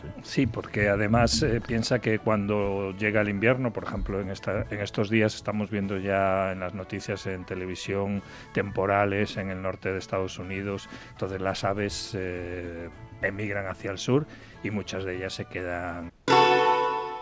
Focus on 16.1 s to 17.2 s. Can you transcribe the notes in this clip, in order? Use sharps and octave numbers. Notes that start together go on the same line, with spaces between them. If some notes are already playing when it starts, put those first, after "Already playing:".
F#4 A4 B4